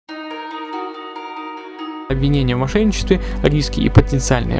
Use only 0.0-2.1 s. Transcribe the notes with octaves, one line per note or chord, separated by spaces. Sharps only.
D#4
A#4
D#4
F#4
D#4
A#4
D#4
F#4
D#4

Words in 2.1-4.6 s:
обвинения в мошенничестве, риски и потенциальные